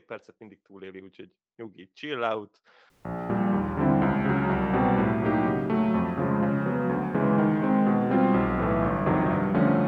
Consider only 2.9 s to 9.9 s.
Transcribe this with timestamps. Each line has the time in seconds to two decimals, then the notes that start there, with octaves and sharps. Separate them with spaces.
3.05 A#1
3.30 A#2 G3
3.53 D#2
3.77 D3 G3 C4 E4
4.02 C#2
4.25 C#3 F#3
4.49 C2
4.73 B2 G3 C4
4.98 A2
5.22 F#3 A#3 D#4 G4
5.46 C#3
5.70 F#3 A3
5.94 F2
6.17 C#3 F3 G#3
6.42 C#3
6.66 F#3 B3
6.89 D2
7.14 C#3 E3 G#3
7.38 D#3
7.62 G#3 C4
7.86 B2
8.10 G3 C4 F4
8.34 B1
8.58 A2 E3 A3
8.82 G1
9.06 F2 C3 D#3 F#3
9.30 G2
9.54 D3 F3 A3 C#4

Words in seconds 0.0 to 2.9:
percet mindig túléli, úgyhogy nyugi, chill out.